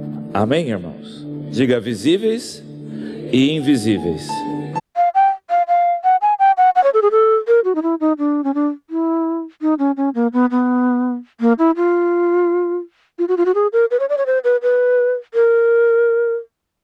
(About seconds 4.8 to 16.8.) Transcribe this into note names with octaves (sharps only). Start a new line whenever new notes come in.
F5
G5
F5
F5
F#5
G#5
G5
F#5
F#5
C#5
A4
G#4
A4
A#4
F#4
D#4
E4
D#4
D4
C#4
D4
E4
D#4
C#4
C#4
A#3
B3
B3
A#3
E4
F4
F4
F#4
F4
F#4
G#4
A#4
B4
C#5
D5
C#5
C5
B4
B4
A#4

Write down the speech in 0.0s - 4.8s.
Amém, irmãos? Diga visíveis e invisíveis.